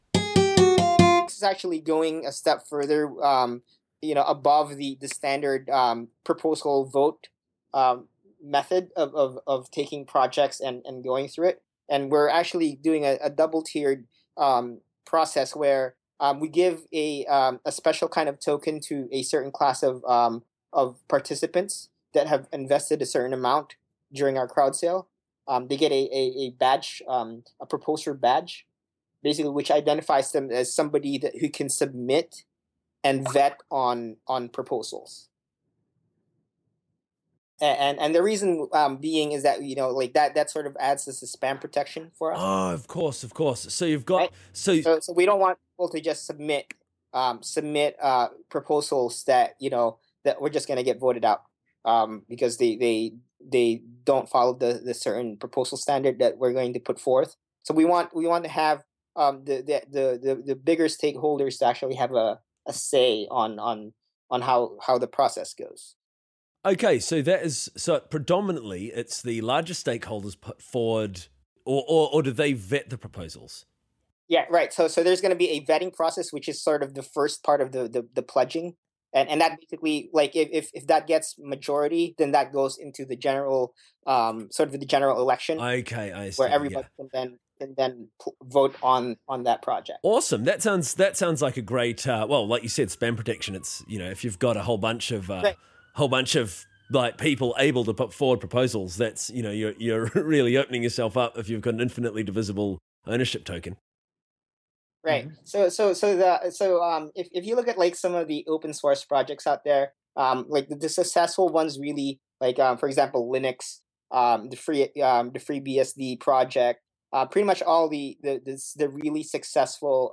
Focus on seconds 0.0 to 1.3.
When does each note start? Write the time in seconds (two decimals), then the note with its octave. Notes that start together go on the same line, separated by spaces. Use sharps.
0.14 G#4
0.36 G4
0.57 F#4
0.78 F4
0.99 F4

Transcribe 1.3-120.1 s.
is actually going a step further, um, you know, above the the standard um, proposal vote um, method of, of, of taking projects and, and going through it. And we're actually doing a, a double tiered um, process where um, we give a um, a special kind of token to a certain class of of participants that have invested a certain amount during our crowd sale. Um, they get a, a, a badge, um, a proposer badge, basically, which identifies them as somebody that who can submit and vet on on proposals. And, and and, the reason um, being is that you know like that that sort of adds this a spam protection for us. Oh, of course, of course. So you've got right? so, so so we don't want people to just submit um, submit uh, proposals that you know that we're just going to get voted out um, because they they they don't follow the, the certain proposal standard that we're going to put forth. So we want we want to have um, the, the, the the the bigger stakeholders to actually have a, a say on on on how how the process goes. Okay, so that is so predominantly it's the larger stakeholders put forward, or or, or do they vet the proposals? Yeah, right. So so there's going to be a vetting process, which is sort of the first part of the the, the pledging and and that basically like if, if, if that gets majority then that goes into the general um sort of the general election okay i see where everybody yeah. can then can then vote on on that project awesome that sounds that sounds like a great uh, well like you said spam protection it's you know if you've got a whole bunch of uh, right. whole bunch of like people able to put forward proposals that's you know you're you're really opening yourself up if you've got an infinitely divisible ownership token Right. Mm-hmm. So so so the so um if, if you look at like some of the open source projects out there, um like the, the successful ones really like um for example Linux, um the free um the FreeBSD project, uh pretty much all the the the, the really successful